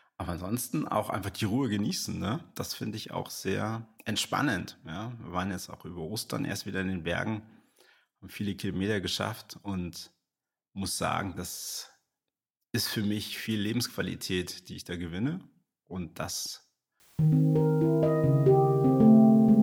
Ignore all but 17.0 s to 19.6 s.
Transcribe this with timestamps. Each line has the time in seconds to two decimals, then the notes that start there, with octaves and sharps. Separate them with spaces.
17.19 D#3
17.32 C4
17.56 A#4
17.81 E4
18.03 D#5
18.24 C#3
18.46 G4
18.84 C4
19.00 A3
19.48 G#3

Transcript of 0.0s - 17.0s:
Aber ansonsten auch einfach die Ruhe genießen, ne? Das finde ich auch sehr entspannend. Ja, wir waren jetzt auch über Ostern erst wieder in den Bergen, haben viele Kilometer geschafft und muss sagen, das ist für mich viel Lebensqualität, die ich da gewinne. Und das